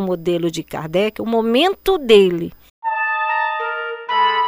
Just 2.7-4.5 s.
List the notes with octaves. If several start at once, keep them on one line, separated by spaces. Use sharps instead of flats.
D#5 A5
A#5
A#4
G#3 A4 B5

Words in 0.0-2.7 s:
modelo de Kardec, o momento dele,